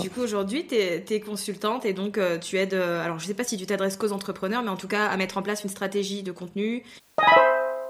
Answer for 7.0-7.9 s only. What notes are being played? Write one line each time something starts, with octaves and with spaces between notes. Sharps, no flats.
C5 D#5 E5 G#5 B5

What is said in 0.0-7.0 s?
Et du coup, aujourd'hui, tu es, consultante et donc euh, tu aides, alors je sais pas si tu t'adresses qu'aux entrepreneurs, mais en tout cas à mettre en place une stratégie de contenu